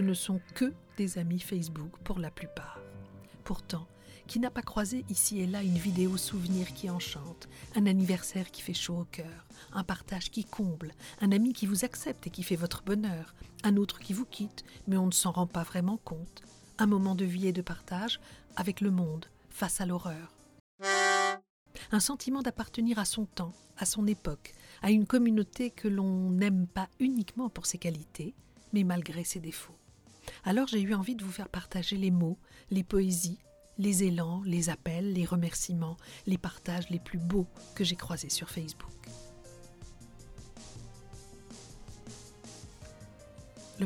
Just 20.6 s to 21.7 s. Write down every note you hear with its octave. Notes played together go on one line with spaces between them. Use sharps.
G3 F#4 G4